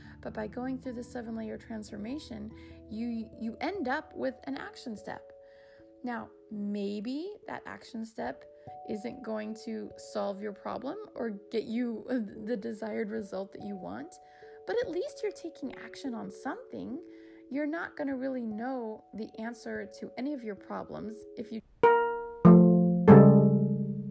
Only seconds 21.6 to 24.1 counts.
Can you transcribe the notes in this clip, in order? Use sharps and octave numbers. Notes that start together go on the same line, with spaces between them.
A#4
F3 A3
C#3 G3 G#3 A4